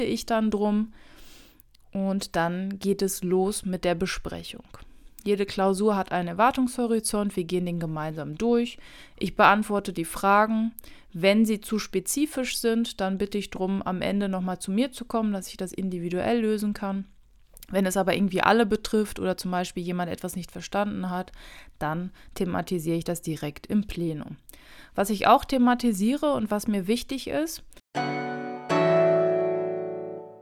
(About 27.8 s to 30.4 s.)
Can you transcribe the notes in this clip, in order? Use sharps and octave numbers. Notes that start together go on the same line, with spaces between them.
D3 F#3 B3 F#5
A2 E3 F#3 D4 F#4 E5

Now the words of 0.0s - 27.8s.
ich dann drum. Und dann geht es los mit der Besprechung. Jede Klausur hat einen Erwartungshorizont. Wir gehen den gemeinsam durch. Ich beantworte die Fragen. Wenn sie zu spezifisch sind, dann bitte ich darum, am Ende nochmal zu mir zu kommen, dass ich das individuell lösen kann. Wenn es aber irgendwie alle betrifft oder zum Beispiel jemand etwas nicht verstanden hat, dann thematisiere ich das direkt im Plenum. Was ich auch thematisiere und was mir wichtig ist,